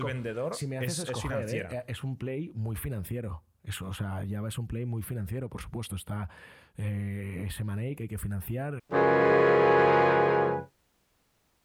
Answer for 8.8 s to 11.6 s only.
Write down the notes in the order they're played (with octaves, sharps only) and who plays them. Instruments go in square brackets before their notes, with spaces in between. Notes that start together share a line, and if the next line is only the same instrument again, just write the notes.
[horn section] F#2 C#3 F3 G#3 B4 G#5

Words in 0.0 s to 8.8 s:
vendedor, si me haces es, es escoger, financiera. eh, es un play muy financiero. Eso, o sea, Java es un play muy financiero, por supuesto. Está eh, ese money que hay que financiar.